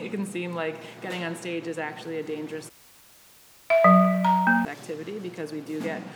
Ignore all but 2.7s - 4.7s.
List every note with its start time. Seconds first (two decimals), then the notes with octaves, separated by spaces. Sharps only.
3.70 E5
3.84 F#3
4.25 A#5
4.47 A#3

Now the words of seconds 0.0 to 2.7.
it can seem like getting on stage is actually a dangerous